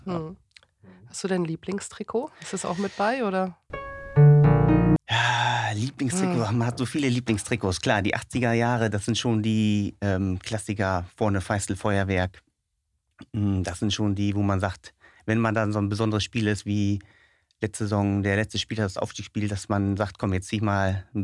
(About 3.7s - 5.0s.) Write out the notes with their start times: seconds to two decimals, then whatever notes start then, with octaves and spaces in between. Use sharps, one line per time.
3.73 C#5
4.16 D3
4.44 A#1
4.68 D#4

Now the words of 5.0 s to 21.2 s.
Ja, Lieblingstrikot, Hm. man hat so viele Lieblingstrikots. Klar, die 80er Jahre, das sind schon die ähm, Klassiker, vorne Feistel Feuerwerk. Mm, Das sind schon die, wo man sagt, wenn man dann so ein besonderes Spiel ist wie letzte Saison, der letzte Spieler, das Aufstiegsspiel, dass man sagt, komm, jetzt zieh mal ein